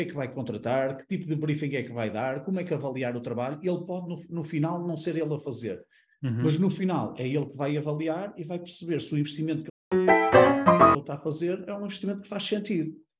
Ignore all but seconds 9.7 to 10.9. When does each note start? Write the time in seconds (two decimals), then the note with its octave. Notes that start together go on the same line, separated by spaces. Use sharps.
9.92 F#3
10.08 E4 A4 G5 B6
10.32 A#1 B2 C4 C5 D5 F#5
10.45 C#4
10.66 F3 D#5 C6 D6
10.80 F1 E4 C#6 D#6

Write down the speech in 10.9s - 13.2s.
ele está a fazer é um investimento que faz sentido.